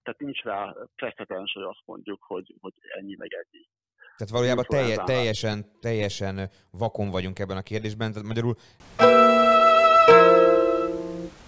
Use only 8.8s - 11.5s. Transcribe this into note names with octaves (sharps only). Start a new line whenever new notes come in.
A#3 G4 B4 E5 E6
F3 E4 A#4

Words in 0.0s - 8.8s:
Tehát nincs rá precedens, hogy azt mondjuk, hogy, hogy ennyi meg ennyi. Tehát valójában telje, teljesen, teljesen vakon vagyunk ebben a kérdésben. Tehát magyarul